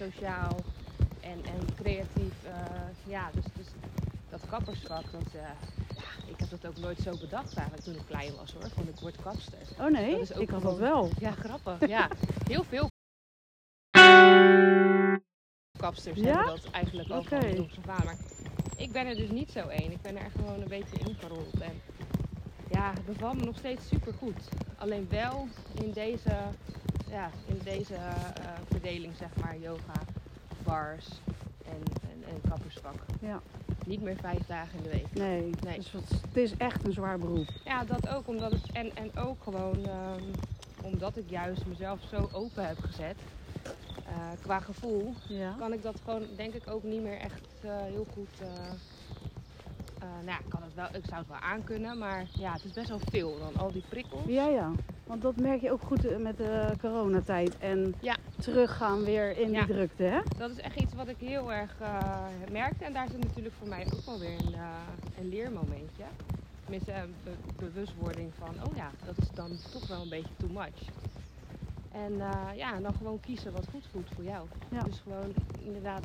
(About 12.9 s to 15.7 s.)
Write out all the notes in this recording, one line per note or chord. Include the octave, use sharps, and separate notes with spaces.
G3 F#4 F#5